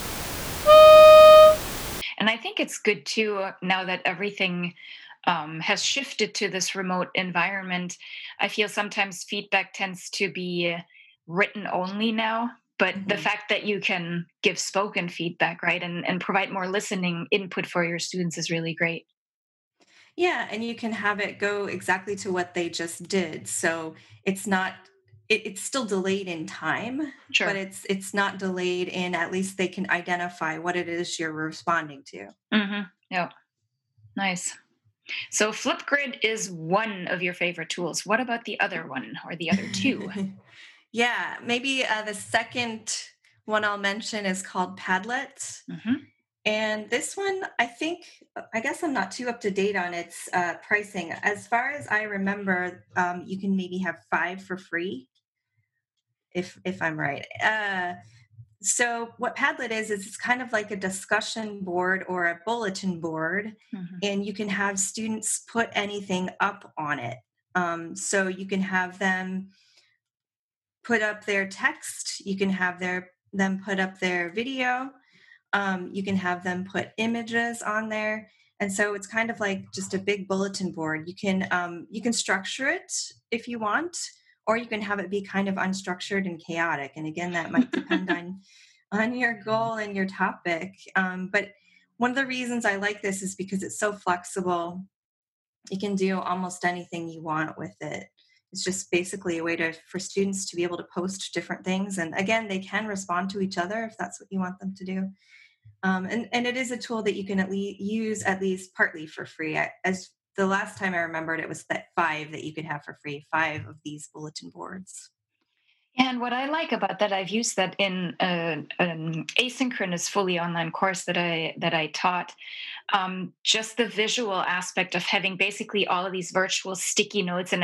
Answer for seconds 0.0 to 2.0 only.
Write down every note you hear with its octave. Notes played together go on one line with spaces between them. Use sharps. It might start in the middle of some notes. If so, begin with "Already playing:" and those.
D#5